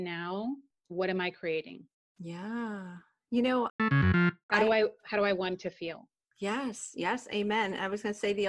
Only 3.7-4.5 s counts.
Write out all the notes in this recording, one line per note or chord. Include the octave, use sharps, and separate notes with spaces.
A3
C#3
F#2
F3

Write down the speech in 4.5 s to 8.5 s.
how do I, I how do I want to feel? Yes, yes, amen. I was going to say the